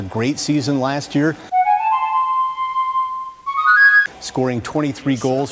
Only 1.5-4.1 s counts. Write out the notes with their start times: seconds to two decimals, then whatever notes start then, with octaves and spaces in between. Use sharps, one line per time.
1.52 F#5
1.65 G#5
1.79 A5
1.91 C6
2.02 A5
2.11 C6
3.47 C#6
3.57 D#6
3.67 F#6
3.76 G#6